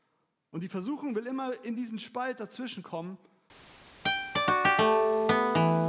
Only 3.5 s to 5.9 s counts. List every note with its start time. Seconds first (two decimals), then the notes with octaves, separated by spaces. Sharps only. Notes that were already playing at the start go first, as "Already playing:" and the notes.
4.05 G5
4.35 D5
4.48 F#4
4.65 G4
4.79 A3
5.29 B3
5.55 E3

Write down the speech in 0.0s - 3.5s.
Und die Versuchung will immer in diesen Spalt dazwischen kommen